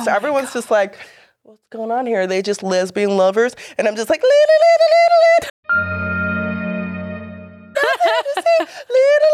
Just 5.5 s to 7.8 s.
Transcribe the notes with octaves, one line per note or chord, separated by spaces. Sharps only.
F#2 A3 D#5 F6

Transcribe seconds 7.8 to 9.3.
little,